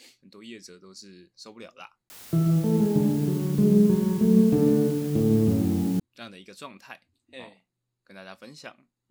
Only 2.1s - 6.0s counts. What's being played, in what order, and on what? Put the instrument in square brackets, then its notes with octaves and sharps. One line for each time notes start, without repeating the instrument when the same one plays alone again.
[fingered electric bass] E3
A3
G#3
D3
F#3
G#3
F#3
A3
D3
A2
F#2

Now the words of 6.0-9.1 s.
这样的一个状态，哎、哦，跟大家分享，